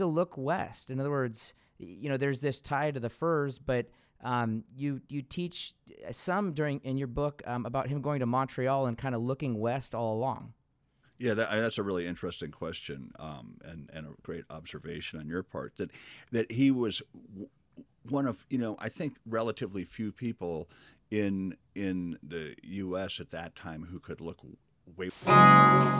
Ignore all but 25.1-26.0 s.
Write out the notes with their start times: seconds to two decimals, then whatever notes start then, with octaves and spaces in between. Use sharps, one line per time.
25.26 F#1 F#3 G#3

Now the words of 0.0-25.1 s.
to look west? In other words, you know, there's this tie to the furs, but um, you you teach some during in your book um, about him going to Montreal and kind of looking west all along. Yeah, that, that's a really interesting question um, and and a great observation on your part that that he was one of you know I think relatively few people in in the U.S. at that time who could look way